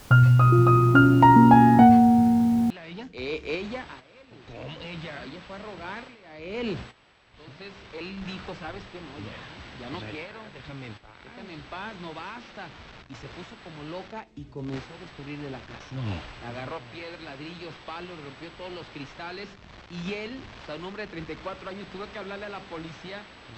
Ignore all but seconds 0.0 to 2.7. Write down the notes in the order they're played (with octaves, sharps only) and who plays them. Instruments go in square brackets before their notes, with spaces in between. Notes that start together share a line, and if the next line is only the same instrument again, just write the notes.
[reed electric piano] B2 [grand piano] F6
[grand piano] D#6
[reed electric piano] F4
[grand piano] D#6
[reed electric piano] C#4 [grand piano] F6
[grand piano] A#5
[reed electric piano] A#3
[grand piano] G#5
[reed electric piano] A#3 [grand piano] F#5